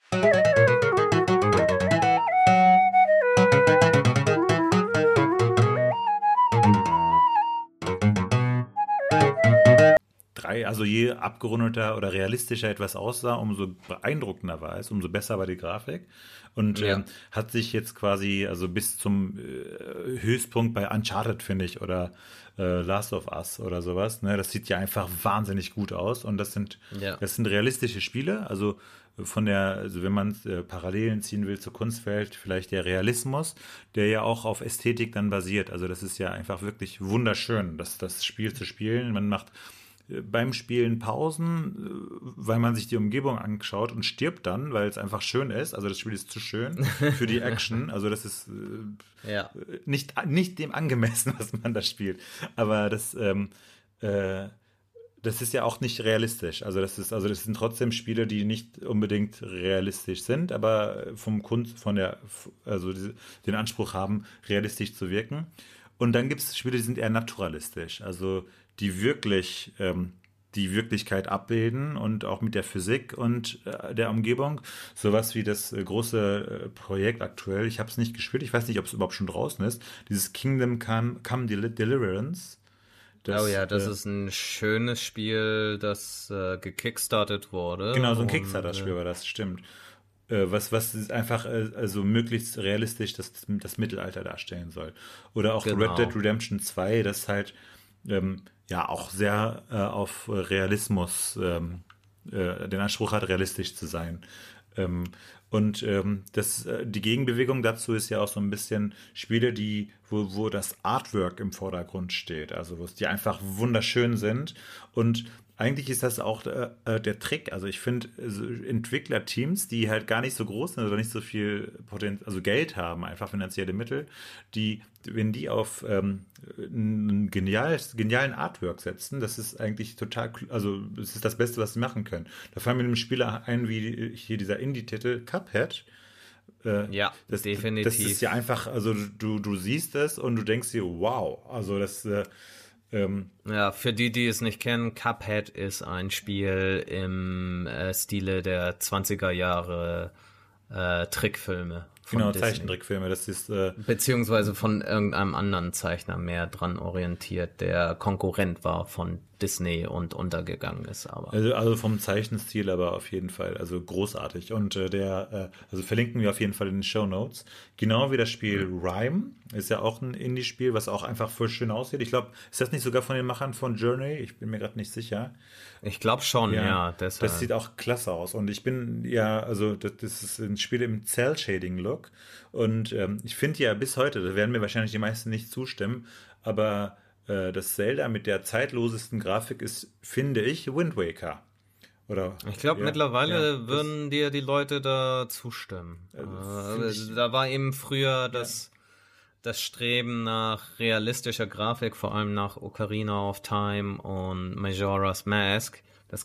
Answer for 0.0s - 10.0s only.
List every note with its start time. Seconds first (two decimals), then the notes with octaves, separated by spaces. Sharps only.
0.12 F#3
0.23 G#3 E5
0.31 F#3 C#5
0.38 D#5
0.45 E3
0.52 A#2 C#5
0.67 B2 B4
0.82 C#3 A#4
0.92 F#4
0.97 D#3 G#4
1.12 E3 F#4
1.28 F#3 F#4
1.42 G#2 G#4
1.53 F#2
1.57 E2 D#5
1.69 F#2
1.72 C#5
1.80 F#2
1.87 E3 E5
1.97 G#5
2.02 E3 F#5
2.17 A#5
2.27 E5
2.32 F#5
2.47 F#3
2.92 F#5
3.07 D#5
3.21 B4
3.37 F#3
3.52 C#3
3.67 D#3
3.82 E3
3.93 C#3
4.05 B2
4.16 C#3
4.26 D#3 G#4
4.35 E4
4.42 F#4
4.49 E3
4.56 E4
4.71 F#3 G#4
4.87 A#4
4.94 D#3
5.02 A#4
5.16 C#3 E4
5.32 F#4
5.39 A#2
5.47 F#4
5.57 A#2
5.62 B2 G#4
5.76 D#5
5.91 A#5
6.07 G#5
6.21 G#5
6.36 B5
6.47 A#5
6.52 A#2
6.56 G#5
6.63 G#2
6.66 A#5
6.74 F#2
6.86 E2
6.91 B5
6.96 A#5
7.12 B5
7.27 A#5
7.36 G#5
7.42 A#5
7.82 E2
7.86 F#2
8.02 G#2
8.16 F#2
8.31 B2
8.76 G#5
8.87 G#5
8.99 C#5
9.10 D#3 G#5
9.20 C#3
9.37 E5
9.44 A#2
9.51 D#5
9.65 B2
9.78 D#3